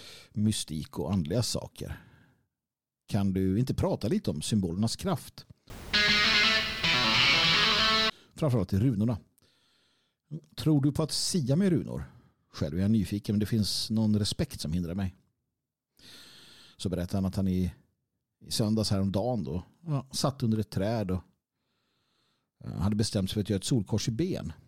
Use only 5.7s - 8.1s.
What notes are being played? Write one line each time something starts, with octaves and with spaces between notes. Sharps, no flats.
G#3
G#3
A3
G#3
A3
E3
B2
A2
B2
C#3
E3
E3
G#3
A3
G#3
A3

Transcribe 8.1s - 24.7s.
Framförallt i runorna. Tror du på att sia med runor? Själv är jag nyfiken men det finns någon respekt som hindrar mig. Så berättade han att han i, i söndags häromdagen då ja, satt under ett träd och eh, hade bestämt sig för att göra ett solkors i ben.